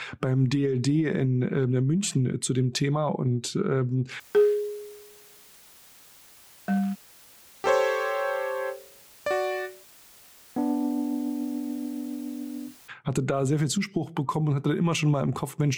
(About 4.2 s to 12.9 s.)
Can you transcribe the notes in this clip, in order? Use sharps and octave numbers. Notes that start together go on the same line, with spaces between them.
G#4
G3
G4 A4 C5 C#5
F#4 D5
B3 D4